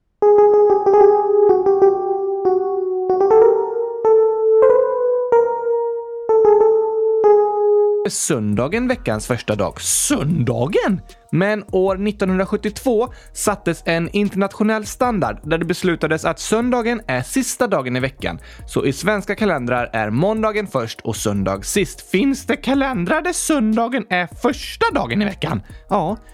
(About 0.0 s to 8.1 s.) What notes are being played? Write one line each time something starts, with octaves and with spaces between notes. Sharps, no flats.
G#4
G#4
G#4
G4
G4
G#4
G4
F#4
G4
G4
F#4
F#4
G4
A4
A#4
A4
C5
B4
A#4
A4
G#4
A4
G#4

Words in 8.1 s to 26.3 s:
är söndagen veckans första dag. Söndagen! Men år 1972 sattes en internationell standard där det beslutades att söndagen är sista dagen i veckan. Så i svenska kalendrar är måndagen först och söndag sist. Finns det kalendrar där söndagen är första dagen i veckan? Ja,